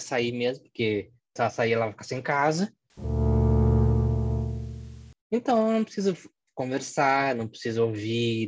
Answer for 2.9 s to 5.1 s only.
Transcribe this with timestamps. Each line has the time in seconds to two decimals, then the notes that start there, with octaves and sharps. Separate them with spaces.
3.01 D2 A#2